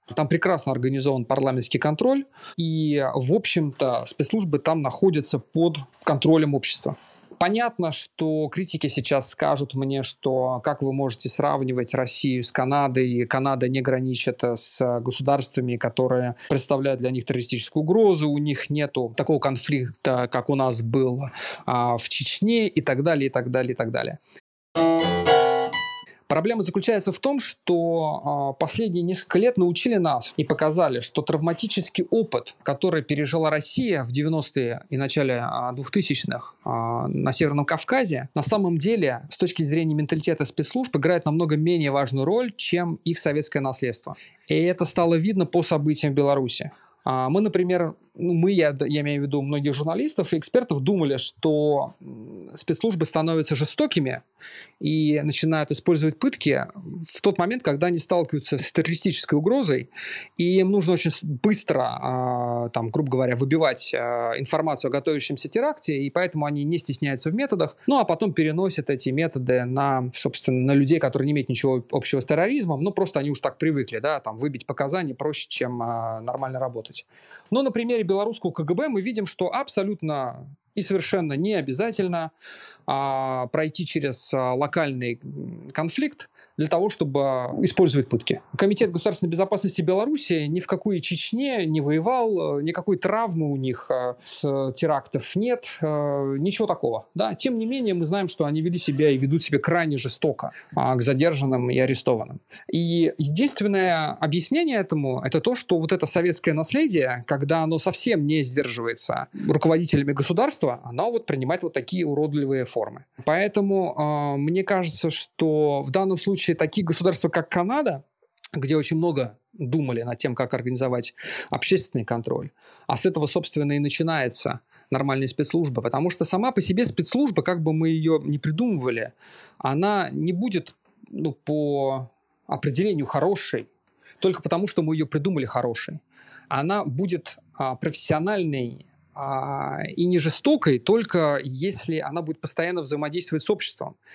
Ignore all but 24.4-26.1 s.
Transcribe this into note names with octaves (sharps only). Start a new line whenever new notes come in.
E3 D#5
F2 B4 B5
C3 F#4 A#4 G#5 B5
B5